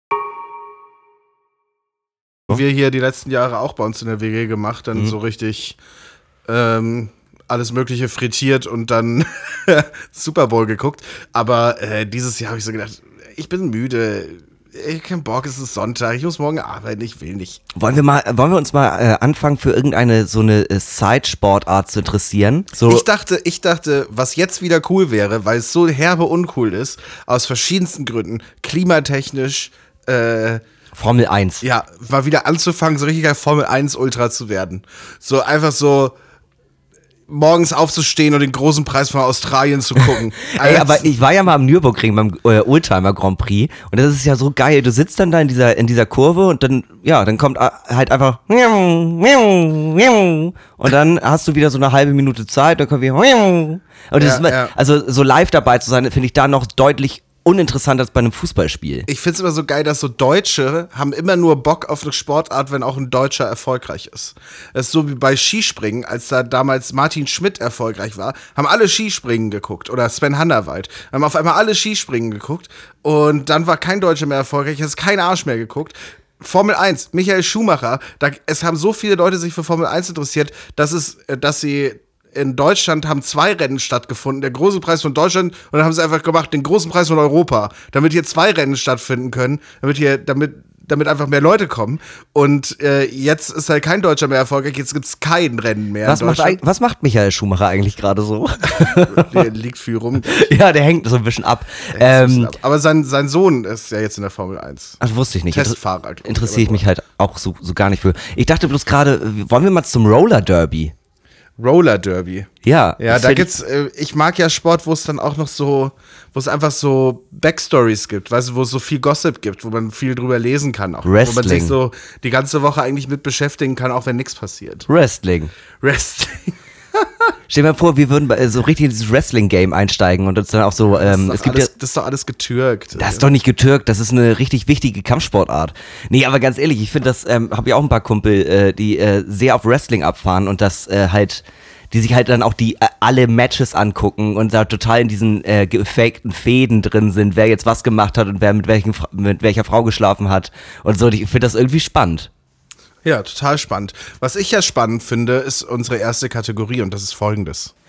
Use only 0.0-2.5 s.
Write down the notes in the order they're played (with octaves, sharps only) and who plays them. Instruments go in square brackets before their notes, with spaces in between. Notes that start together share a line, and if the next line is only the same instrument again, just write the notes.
[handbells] G#4 A#5 C#6 D7